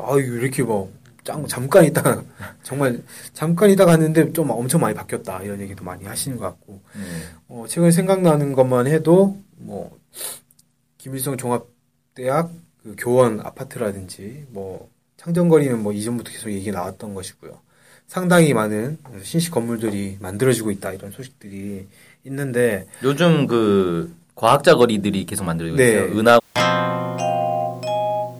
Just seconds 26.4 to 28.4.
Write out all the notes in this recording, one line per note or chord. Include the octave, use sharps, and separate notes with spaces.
B2 F3 C4
D#5 F5 G5
D#5 G#5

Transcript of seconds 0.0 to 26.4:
아유 이렇게 뭐 짱, 잠깐 있다가 정말 잠깐 있다 갔는데 좀 엄청 많이 바뀌었다 이런 얘기도 많이 하시는 것 같고 네. 어, 최근 생각나는 것만 해도 뭐 김일성 종합대학 그 교원 아파트라든지 뭐 창정거리는 뭐 이전부터 계속 얘기 나왔던 것이고요. 상당히 많은 신식 건물들이 만들어지고 있다 이런 소식들이 있는데 요즘 그 과학자 거리들이 계속 만들어지고 네. 있어요. 은하